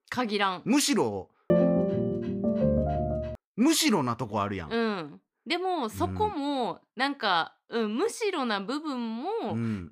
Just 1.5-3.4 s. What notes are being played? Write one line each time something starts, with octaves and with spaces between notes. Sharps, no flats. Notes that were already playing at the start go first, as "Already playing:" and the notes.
Already playing: F3 A3 D5
C4
G3
A#2
A#2
G3
A3 D5
D2 C5
A3 D#5
F5
A#2 D#5
D#5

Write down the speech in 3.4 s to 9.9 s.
むしろなとこあるやん、うん、でもそこもなんか、うん、むしろな部分も、うん。